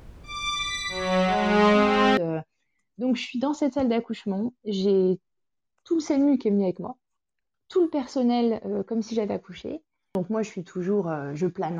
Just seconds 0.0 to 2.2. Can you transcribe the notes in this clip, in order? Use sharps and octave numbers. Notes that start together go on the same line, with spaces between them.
D6
B6
F#3
G#3
C4